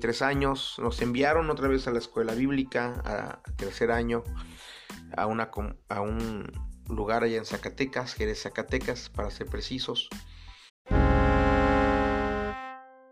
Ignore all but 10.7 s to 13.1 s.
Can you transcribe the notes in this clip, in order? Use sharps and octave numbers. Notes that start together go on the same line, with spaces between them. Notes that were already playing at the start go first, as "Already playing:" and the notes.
F#1 C2 G#3 C4 C#4